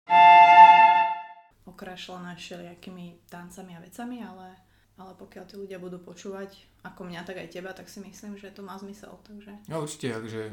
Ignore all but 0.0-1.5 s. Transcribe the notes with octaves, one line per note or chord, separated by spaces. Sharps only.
F5 A5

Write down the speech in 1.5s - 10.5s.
okrašlené všelijakými tancami a vecami, ale, ale pokiaľ tí ľudia budú počúvať ako mňa, tak aj teba, tak si myslím, že to má zmysel, takže No určite,